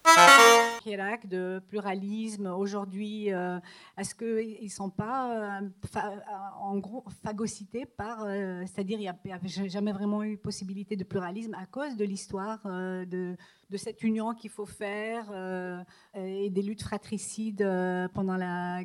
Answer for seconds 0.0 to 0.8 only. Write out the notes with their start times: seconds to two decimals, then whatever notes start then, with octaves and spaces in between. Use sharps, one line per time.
0.06 E4
0.17 F3
0.27 C#4
0.38 A#3